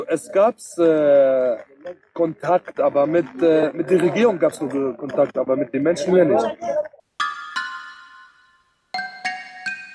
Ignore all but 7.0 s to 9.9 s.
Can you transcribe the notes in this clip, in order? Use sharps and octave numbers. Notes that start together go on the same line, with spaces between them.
D6 D#6 F6 G#6 A6
C6 F6 F#6 A6
F#5 G6
F#5 G#6 A#6 C#7 F7
G6 D#7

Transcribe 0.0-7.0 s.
es gab äh, Kontakt, aber mit, äh, mit der Regierung gab es nur Kontakt, aber mit den Menschen mehr nicht.